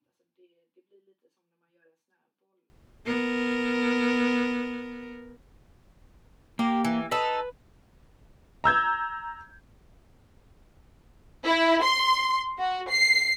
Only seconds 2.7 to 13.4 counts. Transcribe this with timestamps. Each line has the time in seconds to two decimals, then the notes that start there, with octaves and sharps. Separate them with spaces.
3.06 B3 A#4
6.59 A#3 G4
6.85 E3
7.11 D#4 A4 B4
8.64 A#5 E6 G6 G#6
11.44 E4
11.83 C6
12.58 F#4
12.89 C7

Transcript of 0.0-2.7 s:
Alltså det, det blir lite som när man gör en snöboll.